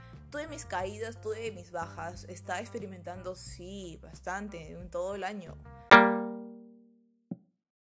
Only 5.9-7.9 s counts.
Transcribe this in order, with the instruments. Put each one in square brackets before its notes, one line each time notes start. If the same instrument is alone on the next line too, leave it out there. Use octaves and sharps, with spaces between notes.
[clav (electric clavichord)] G3 A#3